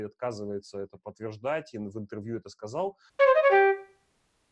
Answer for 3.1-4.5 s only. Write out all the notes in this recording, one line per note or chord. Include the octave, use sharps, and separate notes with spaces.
C#5
C5
D#5
C#5
G4